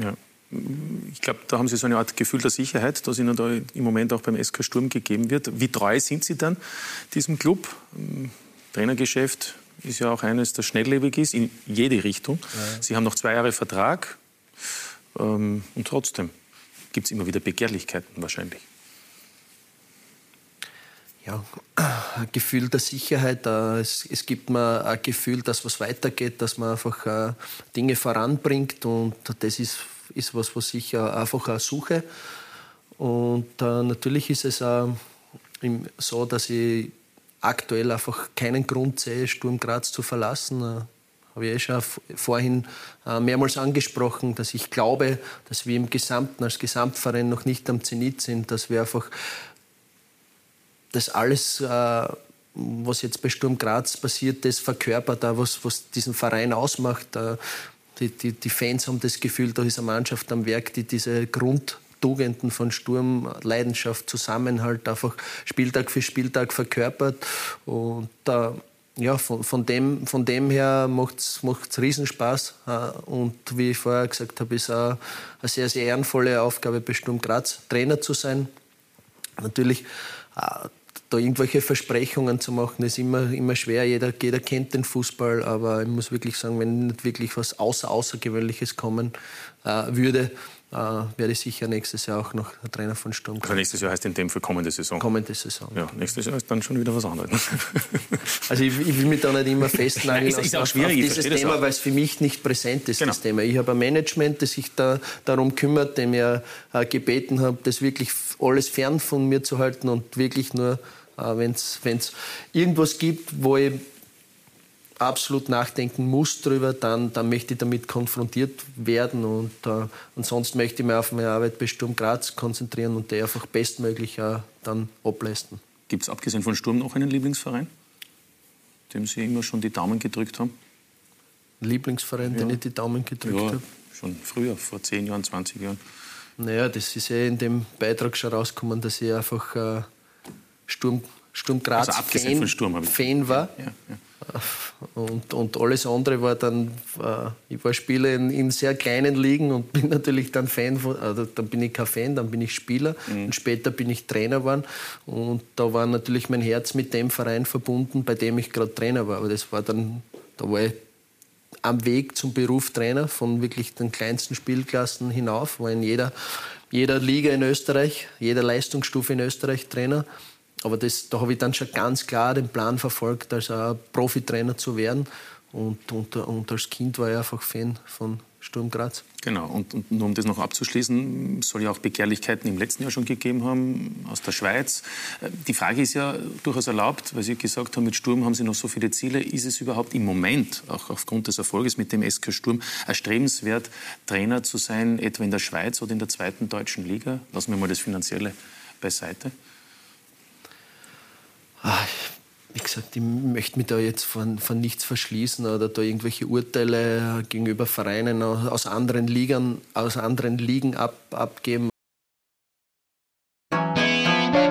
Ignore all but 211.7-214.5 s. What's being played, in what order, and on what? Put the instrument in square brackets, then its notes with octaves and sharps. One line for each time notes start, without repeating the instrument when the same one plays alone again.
[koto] E3 F#3 C#4
[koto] G#3 E4 G#4 [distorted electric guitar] B3
[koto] F3 E4 F4
[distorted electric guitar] D3 [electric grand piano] D4 C#5 F5